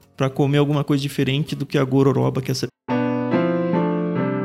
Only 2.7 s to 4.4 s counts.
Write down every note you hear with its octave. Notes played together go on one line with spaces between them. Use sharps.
B2 B3 D4
F3 C4 E4
F3 A3 D4
C3 G3 D4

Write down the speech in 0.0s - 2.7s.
para comer alguma coisa diferente do que a gororoba que,